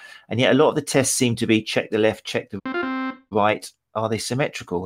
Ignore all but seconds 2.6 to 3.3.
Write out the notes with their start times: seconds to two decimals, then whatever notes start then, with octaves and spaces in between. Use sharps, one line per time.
2.66 C4
2.74 F4
2.83 C4